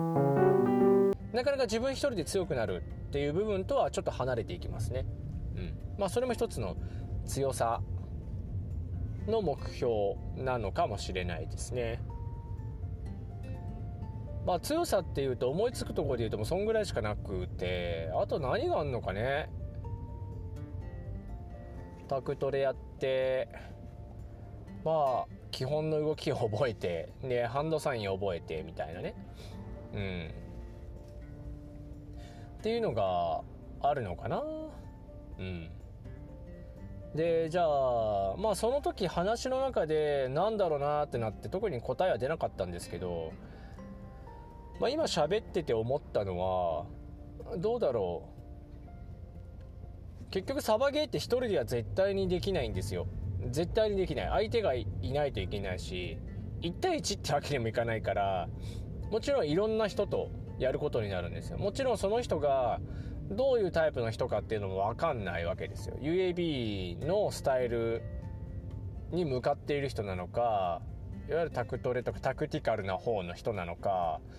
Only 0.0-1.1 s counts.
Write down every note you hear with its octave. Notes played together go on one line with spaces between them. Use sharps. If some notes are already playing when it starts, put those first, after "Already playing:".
Already playing: E3
C#3
G3 F#4
F#4
B2
G4
G3